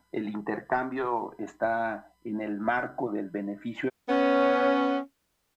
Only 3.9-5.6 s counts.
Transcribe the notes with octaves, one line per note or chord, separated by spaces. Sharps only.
B3 C#4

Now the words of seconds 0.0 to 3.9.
el intercambio está en el marco del beneficio